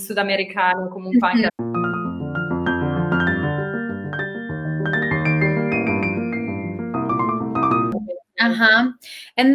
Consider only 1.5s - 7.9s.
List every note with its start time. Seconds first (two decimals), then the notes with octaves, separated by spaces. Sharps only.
1.59 A#2
1.74 F3 D#6
1.84 F6
1.90 A3 D#6
2.05 F2
2.20 D3
2.35 F3 F6
2.50 F2
2.66 F2 G6
2.81 D3
2.96 F3
3.12 F2 F6
3.20 G6
3.27 G2 A6
3.43 D3
3.58 G3
3.74 A#3
3.89 G2
4.04 D3
4.13 G6
4.19 G3 A6
4.35 A#3
4.49 D#2
4.65 D#3
4.80 G3
4.86 G6
4.93 A#3 A6
5.02 A#6
5.11 D#2 C7
5.25 D#3 D7
5.41 G3 C7
5.56 A#3
5.72 A1 D#7
5.87 G2 D7
6.02 F3 D7
6.17 A#3
6.33 A1 C7
6.48 G2
6.63 F3
6.79 A#3
6.94 C2 D#6
7.09 A#2 D6
7.19 C6
7.24 A3 D6
7.40 C2
7.55 C2 D#6
7.63 D6
7.70 A#2 D#6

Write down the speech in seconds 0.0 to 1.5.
sudamericani comunque anche.